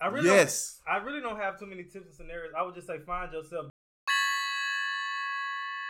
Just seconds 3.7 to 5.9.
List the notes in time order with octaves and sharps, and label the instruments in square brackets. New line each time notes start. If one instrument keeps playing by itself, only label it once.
[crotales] C#6 G#6 A6 B6 F#7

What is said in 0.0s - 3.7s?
I really Yes. I really don't have too many tips and scenarios. I would just say find yourself.